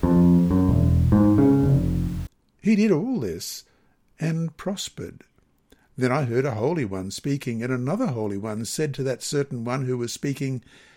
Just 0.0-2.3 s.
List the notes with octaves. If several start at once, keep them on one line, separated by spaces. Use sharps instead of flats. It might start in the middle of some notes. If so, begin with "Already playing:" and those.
F2
F#2
E1
G#2
C#3
F1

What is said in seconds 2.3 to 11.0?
He did all this and prospered. Then I heard a holy one speaking, and another holy one said to that certain one who was speaking,